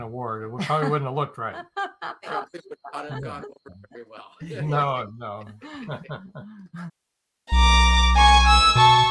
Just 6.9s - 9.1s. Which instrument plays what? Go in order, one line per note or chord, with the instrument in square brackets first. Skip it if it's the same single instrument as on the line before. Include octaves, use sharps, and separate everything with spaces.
[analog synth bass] B1 [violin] A#5 D6
[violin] G#5 C#6
E6
[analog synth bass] B2 [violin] A5 C#6